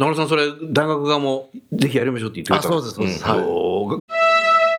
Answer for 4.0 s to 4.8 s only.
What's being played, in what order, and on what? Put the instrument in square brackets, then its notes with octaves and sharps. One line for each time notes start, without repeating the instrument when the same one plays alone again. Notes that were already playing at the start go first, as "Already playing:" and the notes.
[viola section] E5